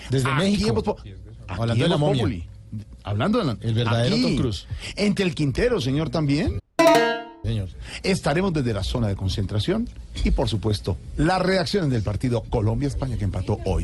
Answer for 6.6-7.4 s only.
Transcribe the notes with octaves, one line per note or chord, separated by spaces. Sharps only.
E4
D#4
A#3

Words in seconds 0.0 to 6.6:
Desde Aquí México. en Voz Po- Hablando de en la momia. Populi. Hablando de la- El verdadero aquí, Tom Cruise. Entre el Quintero, señor, también.